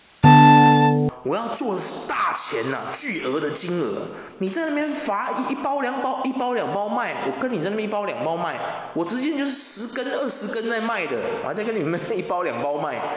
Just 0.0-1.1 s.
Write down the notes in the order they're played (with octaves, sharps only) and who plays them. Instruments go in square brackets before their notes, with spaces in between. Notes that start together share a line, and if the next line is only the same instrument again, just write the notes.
[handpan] D3 B3 [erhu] A5